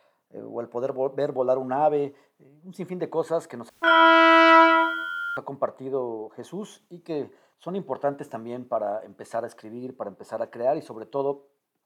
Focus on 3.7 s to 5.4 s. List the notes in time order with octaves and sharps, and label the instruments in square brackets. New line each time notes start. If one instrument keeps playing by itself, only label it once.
[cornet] E4 [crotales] F6 F#6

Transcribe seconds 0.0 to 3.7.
eh, o el poder ver volar un ave, eh, un sinfín de cosas que nos